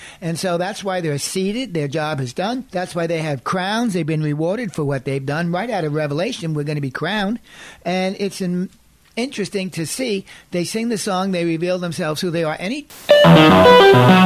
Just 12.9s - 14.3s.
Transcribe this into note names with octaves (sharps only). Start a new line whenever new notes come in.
D5
E2
D#3
F#2
B4
G4
B2
F#3